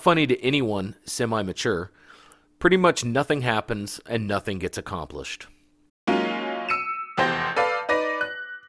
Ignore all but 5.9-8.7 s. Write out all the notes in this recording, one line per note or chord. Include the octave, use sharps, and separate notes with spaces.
F#3 G#3 A#3 C#4 D#4 F4
E6 C#7 D#7 E7
F1 E2 G4 C5 G6 A#6
A4 B4 D5 F5
D#4 B4 D5 A#6
F#6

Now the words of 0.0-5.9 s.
funny to anyone semi mature. Pretty much nothing happens and nothing gets accomplished.